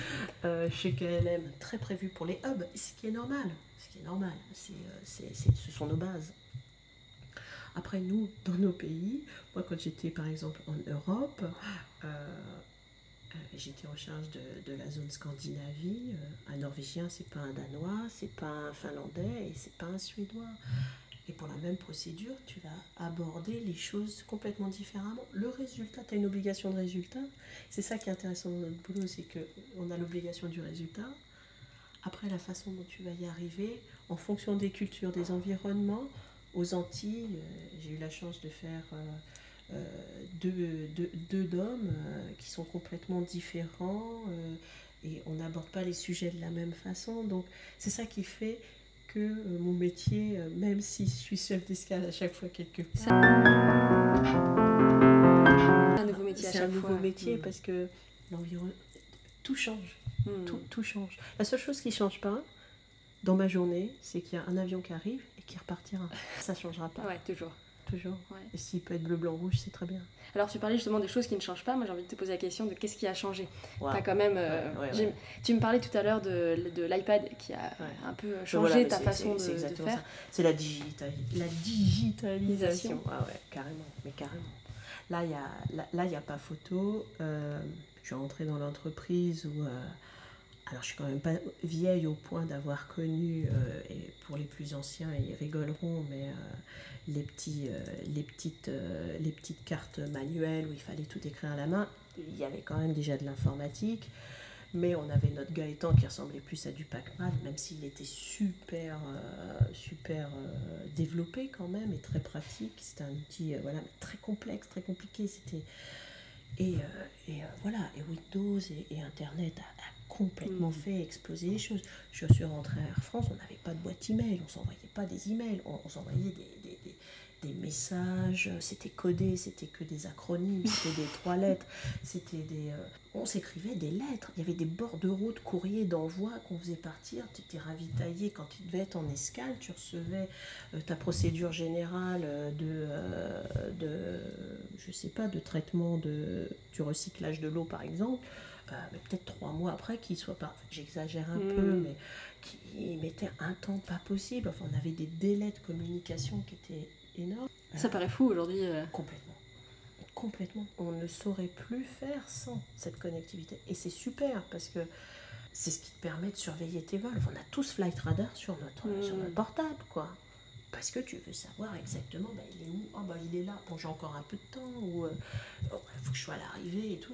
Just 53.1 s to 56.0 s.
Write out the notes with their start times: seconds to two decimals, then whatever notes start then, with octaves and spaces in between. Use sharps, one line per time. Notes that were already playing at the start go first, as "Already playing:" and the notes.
Already playing: B2 F#3 G6
53.23 A#3 A6
53.45 B2 G#6
53.68 B2
53.90 F#3
54.12 C3
54.34 F3
54.57 A3
54.79 C3
55.01 C3
55.23 F3
55.46 C#3 G6
55.68 F#3